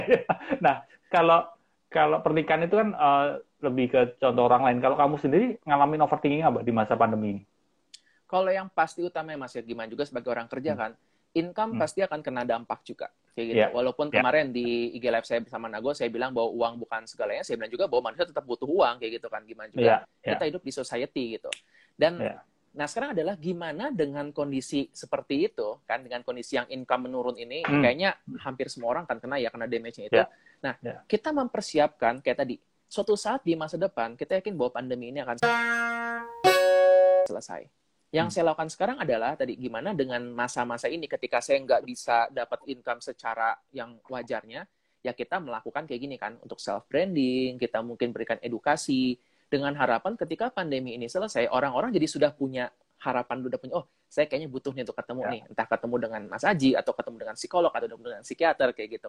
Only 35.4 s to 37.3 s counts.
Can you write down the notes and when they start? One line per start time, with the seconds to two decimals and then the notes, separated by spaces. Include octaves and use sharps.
35.43 A#3
36.44 F#4 C#5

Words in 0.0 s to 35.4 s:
iya. Nah, kalau kalau pernikahan itu kan uh, lebih ke contoh orang lain. Kalau kamu sendiri ngalamin overthinking apa di masa pandemi ini? Kalau yang pasti utama Mas ya gimana juga sebagai orang kerja hmm. kan, income hmm. pasti akan kena dampak juga kayak gitu. Yeah. Walaupun yeah. kemarin di IG live saya bersama Nago saya bilang bahwa uang bukan segalanya, saya bilang juga bahwa manusia tetap butuh uang kayak gitu kan gimana juga. Yeah. Yeah. Kita hidup di society gitu. Dan yeah. Nah, sekarang adalah gimana dengan kondisi seperti itu, kan dengan kondisi yang income menurun ini, hmm. kayaknya hampir semua orang kan kena ya kena damage-nya itu. Yeah. Nah, yeah. kita mempersiapkan kayak tadi, suatu saat di masa depan kita yakin bahwa pandemi ini akan